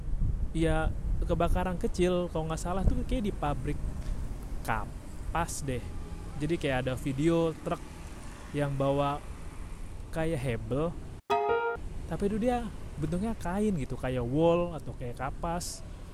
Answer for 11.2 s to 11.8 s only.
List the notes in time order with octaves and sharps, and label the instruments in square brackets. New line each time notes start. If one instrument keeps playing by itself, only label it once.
[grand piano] G#4 [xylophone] F5 A#5 D#6
[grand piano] A#4